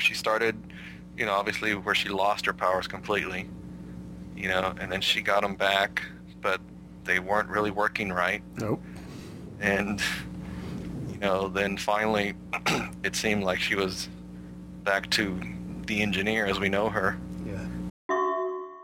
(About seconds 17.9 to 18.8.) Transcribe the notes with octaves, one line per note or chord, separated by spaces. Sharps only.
F#4 E5 C#6